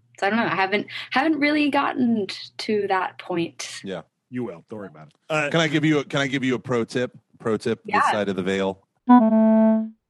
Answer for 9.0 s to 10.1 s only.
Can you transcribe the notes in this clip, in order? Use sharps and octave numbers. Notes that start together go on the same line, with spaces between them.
B3
A3
A3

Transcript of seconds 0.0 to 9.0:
So I don't know. I haven't haven't really gotten to that point. Yeah, you will. Don't worry about it. Uh, Can I give you a, can I give you a pro tip? Pro tip Yeah. this side of the veil.